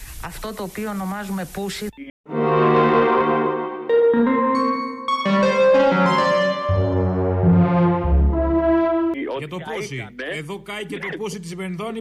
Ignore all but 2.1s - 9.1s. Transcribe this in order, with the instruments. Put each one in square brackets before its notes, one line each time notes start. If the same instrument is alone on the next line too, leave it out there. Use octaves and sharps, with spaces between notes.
[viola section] D#3 A#3 F#4 G4 C5
[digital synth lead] A#4
A#3
C4
C#6
C#6
G3
C5
C#4
F#3
C6
D5
[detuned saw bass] F#2
F3
C#2
E4